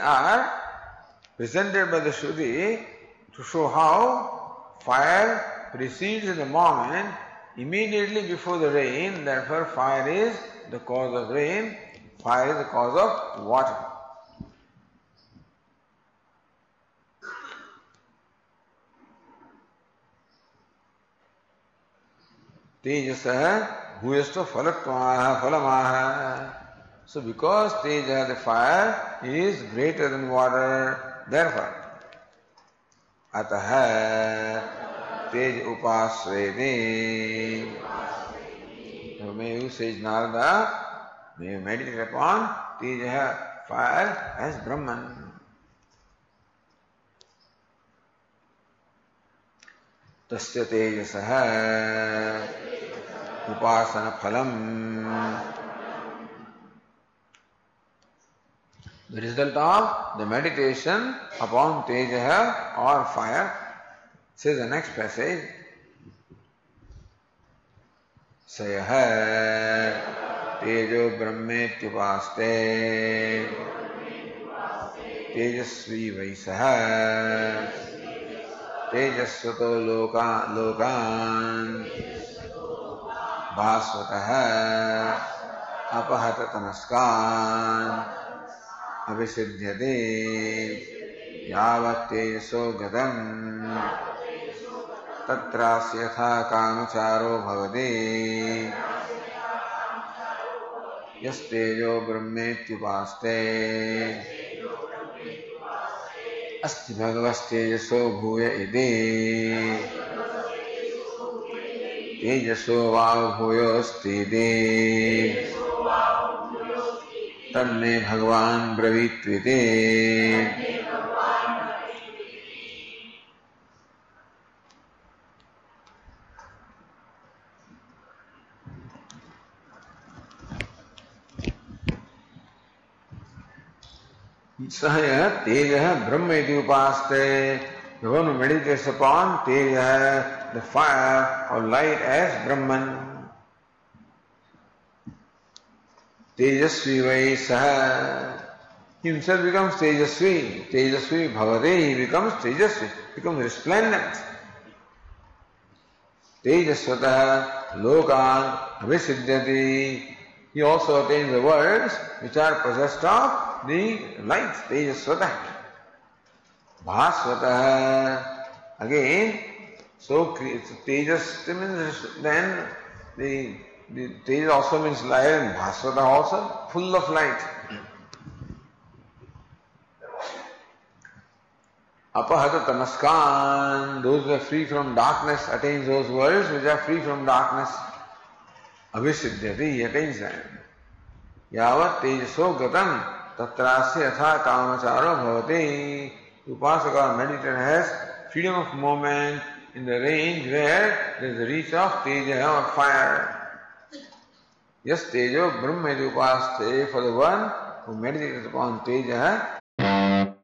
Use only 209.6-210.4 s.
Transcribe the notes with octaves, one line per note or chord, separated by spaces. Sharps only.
C2 G2